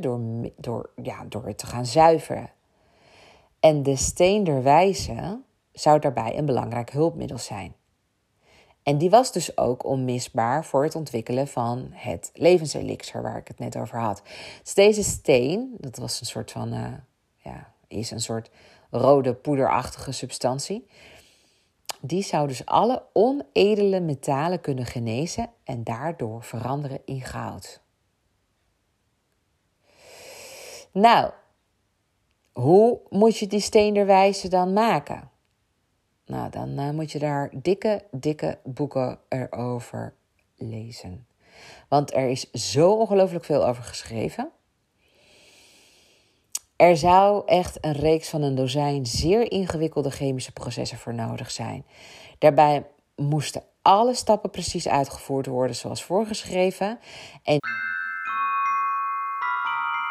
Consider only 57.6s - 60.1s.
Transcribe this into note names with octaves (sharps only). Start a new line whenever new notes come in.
E6 F#6 G6 A6 C7 E7
C#6 E6 D#7
C7
B5 D6 E6 F6 B6
A#5 D#6 D7 F#7
C7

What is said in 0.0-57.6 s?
door, door, ja, door het te gaan zuiveren. En de steen der wijze zou daarbij een belangrijk hulpmiddel zijn. En die was dus ook onmisbaar voor het ontwikkelen van het levenselixer waar ik het net over had. Dus deze steen, dat was een soort van, uh, ja, is een soort rode poederachtige substantie. Die zou dus alle onedele metalen kunnen genezen en daardoor veranderen in goud. Nou, hoe moet je die steenderwijze dan maken? Nou, dan uh, moet je daar dikke, dikke boeken erover lezen. Want er is zo ongelooflijk veel over geschreven. Er zou echt een reeks van een dozijn zeer ingewikkelde chemische processen voor nodig zijn. Daarbij moesten alle stappen precies uitgevoerd worden zoals voorgeschreven. En